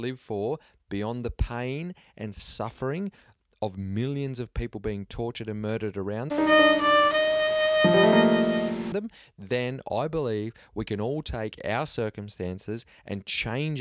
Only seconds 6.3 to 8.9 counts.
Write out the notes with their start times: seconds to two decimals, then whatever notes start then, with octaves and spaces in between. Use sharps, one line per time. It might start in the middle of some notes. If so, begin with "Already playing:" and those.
Already playing: D4
6.38 D#4
6.48 D#5
6.59 D4
6.81 D5
7.14 D#5
7.84 F3
7.94 G3
8.03 A3
8.13 A#3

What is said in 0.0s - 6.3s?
live for beyond the pain and suffering of millions of people being tortured and murdered around